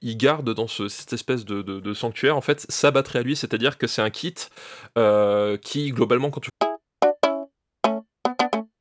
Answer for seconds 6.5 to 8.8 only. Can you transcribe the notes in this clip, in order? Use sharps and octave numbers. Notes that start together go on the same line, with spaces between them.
E4 G#4
D4 F#4
C#4 E4
A3 C#4
B3
B3 D4
A3 C#4